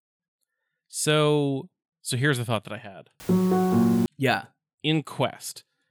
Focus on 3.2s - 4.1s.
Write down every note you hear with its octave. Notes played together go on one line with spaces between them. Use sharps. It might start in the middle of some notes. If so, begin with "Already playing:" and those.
F#3
F#4
A#2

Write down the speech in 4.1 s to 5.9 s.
yeah in Quest,